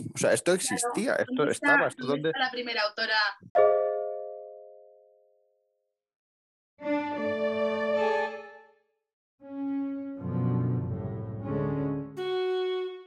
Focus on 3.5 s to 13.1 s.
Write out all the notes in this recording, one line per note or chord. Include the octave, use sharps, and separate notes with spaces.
G#4 C5 D#5 F5
D4
A3 D5
G#4 A4
C#4
F#2 B2 D3 F3
F#1 C2 A2
D2 D3 G#3 C#4
F#4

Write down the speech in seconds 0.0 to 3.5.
O sea, esto existía, esto estaba, esto dónde... la primera autora